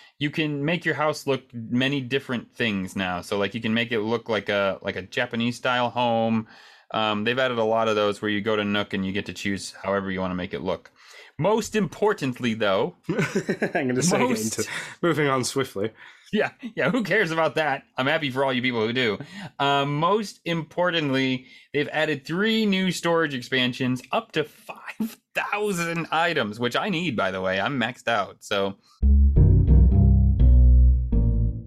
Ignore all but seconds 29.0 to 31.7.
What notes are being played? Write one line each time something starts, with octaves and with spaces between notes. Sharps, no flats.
C#2
A1 F#2 B2 D#3
B1 E2 G2 D#3
C2 G2
B1
A1 A#2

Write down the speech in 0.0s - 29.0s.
You can make your house look many different things now. So like you can make it look like a like a Japanese style home. Um, they've added a lot of those where you go to Nook and you get to choose however you want to make it look. Most importantly, though, I'm going to say Most- into moving on swiftly. yeah, yeah, who cares about that? I'm happy for all you people who do. Um, most importantly, they've added three new storage expansions, up to five thousand items, which I need. By the way, I'm maxed out, so